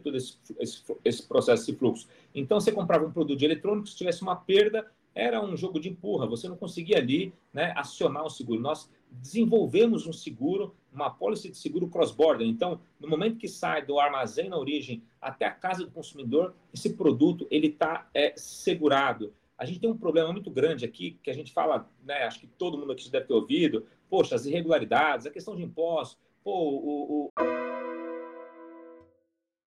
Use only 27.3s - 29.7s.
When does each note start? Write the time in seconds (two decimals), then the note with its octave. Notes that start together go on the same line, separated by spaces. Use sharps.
27.37 B3 E4 B4 C5 D#5 D6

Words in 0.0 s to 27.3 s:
todo esse, esse, esse processo, esse fluxo. Então, você comprava um produto eletrônico, se tivesse uma perda, era um jogo de empurra, você não conseguia ali né, acionar o seguro. Nós desenvolvemos um seguro, uma pólice de seguro cross-border. Então, no momento que sai do armazém na origem até a casa do consumidor, esse produto ele está é, segurado. A gente tem um problema muito grande aqui, que a gente fala, né, acho que todo mundo aqui deve ter ouvido, poxa, as irregularidades, a questão de impostos, pô, o,